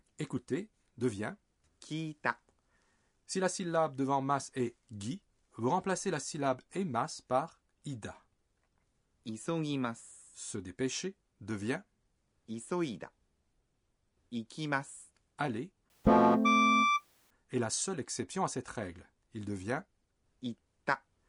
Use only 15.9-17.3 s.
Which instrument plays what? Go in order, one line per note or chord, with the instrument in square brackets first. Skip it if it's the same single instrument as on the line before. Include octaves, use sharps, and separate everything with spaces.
[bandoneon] B2 F3 [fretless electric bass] A3 C4
[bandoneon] D6